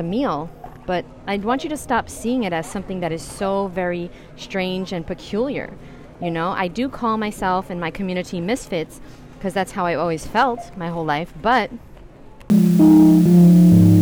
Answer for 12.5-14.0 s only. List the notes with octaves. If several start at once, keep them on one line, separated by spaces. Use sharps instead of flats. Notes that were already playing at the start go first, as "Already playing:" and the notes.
Already playing: F3 G#3
D#4
F3
G#2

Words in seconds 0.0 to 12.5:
meal, but I want you to stop seeing it as something that is so very strange and peculiar. You know, I do call myself and my community misfits because that's how I always felt my whole life, but